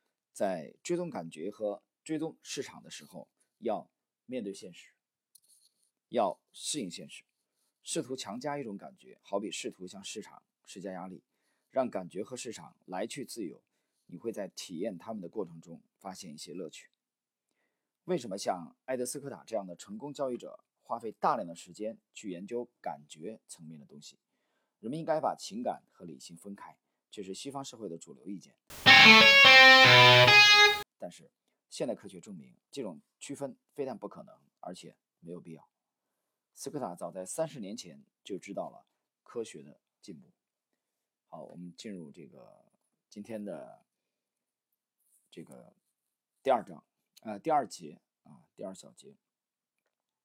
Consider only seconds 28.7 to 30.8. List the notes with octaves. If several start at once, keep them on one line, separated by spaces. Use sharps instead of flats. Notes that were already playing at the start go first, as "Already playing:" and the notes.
C4 C#5
A3
C#5
C4
B2
G#4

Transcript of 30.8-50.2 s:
但是现代科学证明，这种区分非但不可能，而且没有必要。斯科塔早在三十年前就知道了科学的进步。好，我们进入这个今天的这个第二章，呃，第二节啊，第二小节。